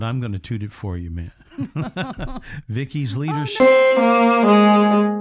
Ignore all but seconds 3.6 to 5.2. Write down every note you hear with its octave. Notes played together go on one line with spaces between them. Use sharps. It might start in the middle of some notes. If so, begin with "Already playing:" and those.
Already playing: C4
A#3
G#3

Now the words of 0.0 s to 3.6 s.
I'm going to toot it for you, man. Vicky's leadership,